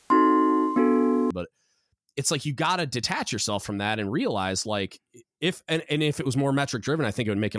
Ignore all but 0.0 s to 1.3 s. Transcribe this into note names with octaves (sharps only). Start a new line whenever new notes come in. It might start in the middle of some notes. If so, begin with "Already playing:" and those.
C4 D#4 F#4 A4 C6
B3 D4 F#4 A4